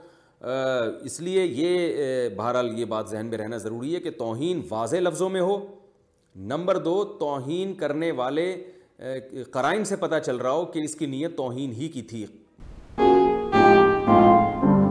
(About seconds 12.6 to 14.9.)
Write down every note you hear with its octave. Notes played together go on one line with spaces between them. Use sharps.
F3 A#3 C#4 F#4 G#4 A#4
A2 F3 G#3 C4 D#4 G4
A2 F3 G#3 C4 D#4 F4
G2 D3 G3 C4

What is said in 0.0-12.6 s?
اس لیے یہ بہرحال یہ بات ذہن میں رہنا ضروری ہے کہ توہین واضح لفظوں میں ہو نمبر دو توہین کرنے والے قرائن سے پتہ چل رہا ہو کہ اس کی نیت توہین ہی کی تھی